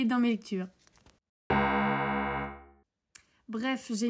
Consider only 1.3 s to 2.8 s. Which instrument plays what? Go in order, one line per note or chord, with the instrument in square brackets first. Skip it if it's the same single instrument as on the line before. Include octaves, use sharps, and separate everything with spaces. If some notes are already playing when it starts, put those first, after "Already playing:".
[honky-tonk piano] C#2